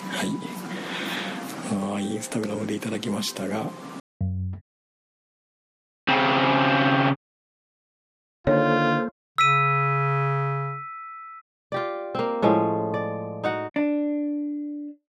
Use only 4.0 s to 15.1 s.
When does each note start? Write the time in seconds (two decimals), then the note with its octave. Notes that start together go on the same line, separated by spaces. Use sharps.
4.21 F#2
6.08 C#3 C4
8.47 D3 D#3 A#3 F4 A4 C5 C#5
9.38 C#3 E6 B6 D#7
11.72 F4 G4 D5
12.15 A#3 C4
12.42 A2 F3 G#3 C#4
12.94 D5
13.44 D#4 F#4 F#5
13.76 D4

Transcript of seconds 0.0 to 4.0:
はい。あインスタグラムでいただきましたが